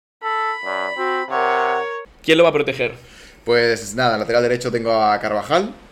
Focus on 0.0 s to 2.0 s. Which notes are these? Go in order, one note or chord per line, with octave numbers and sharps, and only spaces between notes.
A4 B5
F#2 D5
C4 F#4
C3 A#4 C#5 F#5